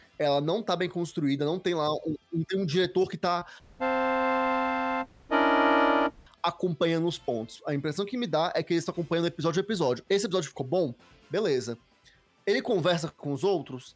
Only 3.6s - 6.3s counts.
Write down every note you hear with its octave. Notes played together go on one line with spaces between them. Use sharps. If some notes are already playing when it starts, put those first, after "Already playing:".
C4 C5 F5 A5
C#4 D4 E4 A#4 D5 D#5